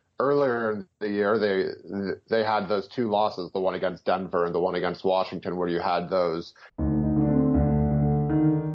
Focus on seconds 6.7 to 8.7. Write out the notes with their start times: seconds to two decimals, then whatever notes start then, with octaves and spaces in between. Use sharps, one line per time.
6.78 D2 D#4
7.03 D#4
7.16 D3 D4
7.29 C4
7.54 D2 D4
7.91 D3
8.29 D#3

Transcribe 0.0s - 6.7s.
earlier in the year, they they had those two losses, the one against Denver and the one against Washington, where you had those